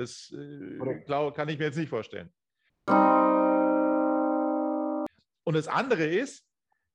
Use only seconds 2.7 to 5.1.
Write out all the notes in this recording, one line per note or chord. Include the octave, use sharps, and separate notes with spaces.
G3 C4 D#4